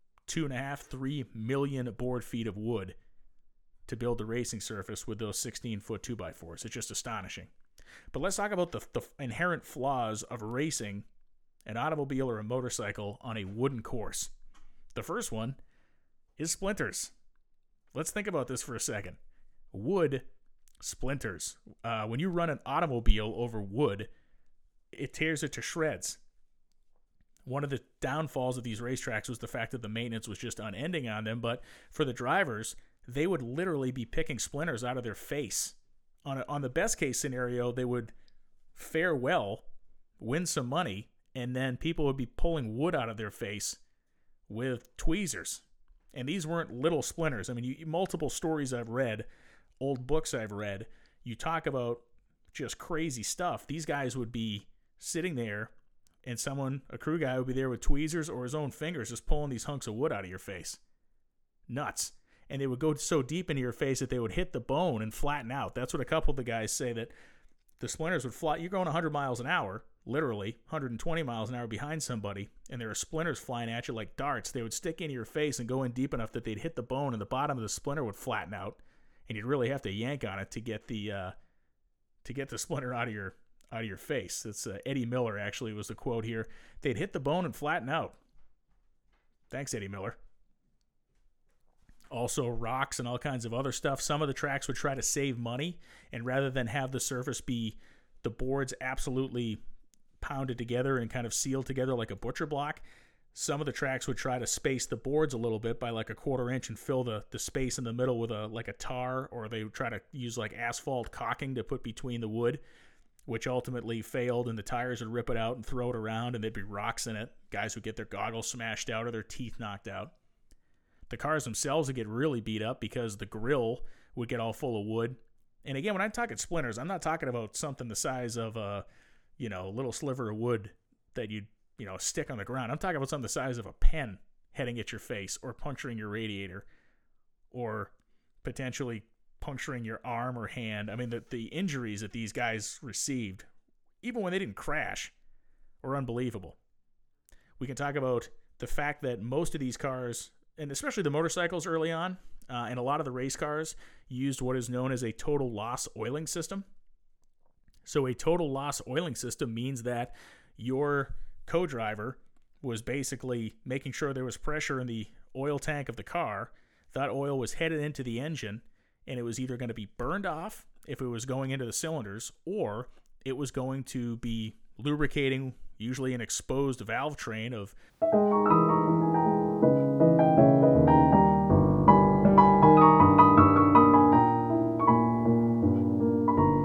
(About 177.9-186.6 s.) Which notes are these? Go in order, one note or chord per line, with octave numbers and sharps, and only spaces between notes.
E5
G#3 D#5 G5
A#5 C#6
E6
E3 B5 D#6
A#5 C#6
E3 A#5
G#5
G5 A#5
G#3
C#3 B4 D#5
E3 B4 D#5
D#5 G5
C#3 C#5 E5
B4 D#5
D#2
G5 A#5
G3 G5 A#5
G1
G3 G#5 B5
G3
G#5 B5
D#3 G#5 B5
D#6
A#5 C#6
G2 B5 D#6
B5 D#6
G2 C#6 E6
C#6 E6
A#3 B5 D#6
G#5 B5
A#2 G5 A#5
E4
C#6
A#2 G#5 B5
A#2
G2
A#3
B5
G1 A#5 C#6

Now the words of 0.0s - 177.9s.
two and a half, three million board feet of wood to build the racing surface with those 16 foot 2x4s. It's just astonishing. But let's talk about the, the inherent flaws of racing an automobile or a motorcycle on a wooden course. The first one is splinters. Let's think about this for a second. Wood splinters. Uh, when you run an automobile over wood, it tears it to shreds. One of the downfalls of these racetracks was the fact that the maintenance was just unending on them. But for the drivers, they would literally be picking splinters out of their face. On, a, on the best case scenario, they would fare well, win some money, and then people would be pulling wood out of their face with tweezers. And these weren't little splinters. I mean, you, multiple stories I've read, old books I've read, you talk about just crazy stuff. These guys would be sitting there, and someone, a crew guy, would be there with tweezers or his own fingers just pulling these hunks of wood out of your face. Nuts. And they would go so deep into your face that they would hit the bone and flatten out. That's what a couple of the guys say that the splinters would fly. You're going 100 miles an hour, literally 120 miles an hour behind somebody, and there are splinters flying at you like darts. They would stick into your face and go in deep enough that they'd hit the bone, and the bottom of the splinter would flatten out, and you'd really have to yank on it to get the uh, to get the splinter out of your out of your face. It's uh, Eddie Miller actually was the quote here. They'd hit the bone and flatten out. Thanks, Eddie Miller. Also, rocks and all kinds of other stuff. Some of the tracks would try to save money, and rather than have the surface be the boards absolutely pounded together and kind of sealed together like a butcher block. Some of the tracks would try to space the boards a little bit by like a quarter inch and fill the, the space in the middle with a like a tar, or they would try to use like asphalt caulking to put between the wood, which ultimately failed, and the tires would rip it out and throw it around, and there'd be rocks in it. Guys would get their goggles smashed out or their teeth knocked out. The cars themselves would get really beat up because the grill would get all full of wood. And again, when I'm talking splinters, I'm not talking about something the size of a you know, little sliver of wood that you'd, you know, stick on the ground. I'm talking about something the size of a pen heading at your face or puncturing your radiator or potentially puncturing your arm or hand. I mean, the, the injuries that these guys received, even when they didn't crash, were unbelievable. We can talk about the fact that most of these cars, and especially the motorcycles early on, uh, and a lot of the race cars, used what is known as a total loss oiling system. So a total loss oiling system means that your co-driver was basically making sure there was pressure in the oil tank of the car. That oil was headed into the engine and it was either going to be burned off if it was going into the cylinders or it was going to be lubricating usually an exposed valve train of